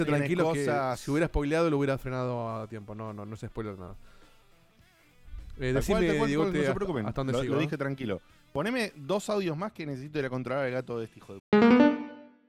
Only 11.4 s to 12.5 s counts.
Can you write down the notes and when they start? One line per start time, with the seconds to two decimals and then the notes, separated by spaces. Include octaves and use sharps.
11.53 G#3
11.62 A#3
11.70 B3
11.80 D4